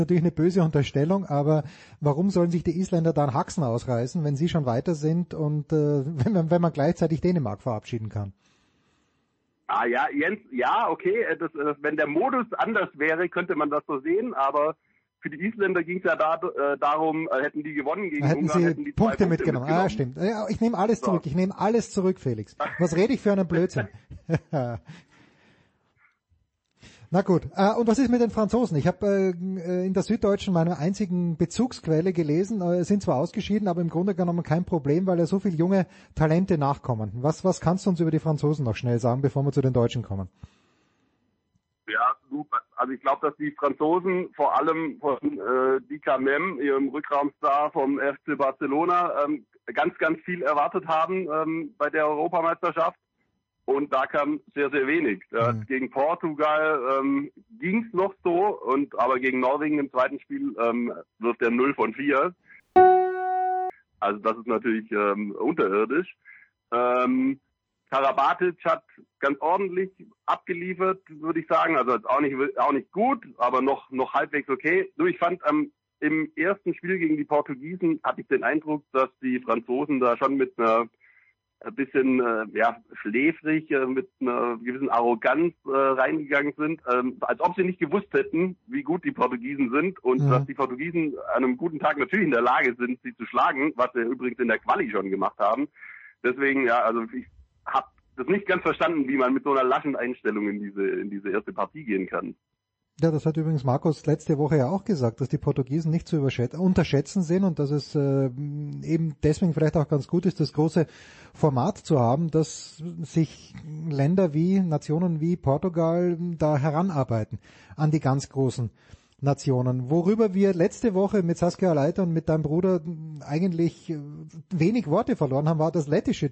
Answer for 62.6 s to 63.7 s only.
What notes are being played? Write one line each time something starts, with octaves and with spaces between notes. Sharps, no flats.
F#4